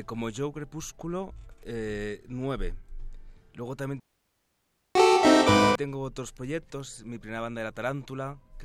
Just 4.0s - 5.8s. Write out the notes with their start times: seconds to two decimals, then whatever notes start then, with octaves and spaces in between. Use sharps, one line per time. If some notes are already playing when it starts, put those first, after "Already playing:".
4.95 F#4 G4 A4
5.23 C4 D#4 E5
5.47 G#2 B4 D6